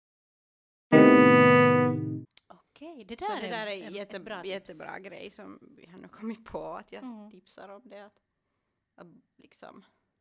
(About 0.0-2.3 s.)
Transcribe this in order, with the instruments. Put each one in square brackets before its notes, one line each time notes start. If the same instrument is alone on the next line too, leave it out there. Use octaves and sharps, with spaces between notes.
[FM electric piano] A2 C3 D#3 [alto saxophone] B3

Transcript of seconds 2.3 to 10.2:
Okej, det där, Så det där är en- jätte, bra tips. jättebra grej som vi har nu kommit på, att jag Mm. tipsar om det. Att, att liksom,